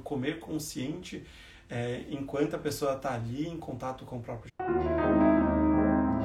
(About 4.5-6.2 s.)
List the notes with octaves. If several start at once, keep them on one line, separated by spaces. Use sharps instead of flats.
F#4
D#2 F4
E4
D#4
D#3 G#3 C4 E4
E4
D#2 D#4
D#3 G#3 C4
A2